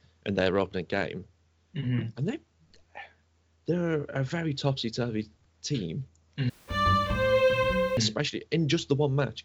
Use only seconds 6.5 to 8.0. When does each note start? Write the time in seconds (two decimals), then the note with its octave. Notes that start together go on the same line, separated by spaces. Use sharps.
6.70 G2 D5
6.86 F#2
6.90 G2
7.09 A2 C5
7.50 A#2
7.62 D#3
7.69 F#3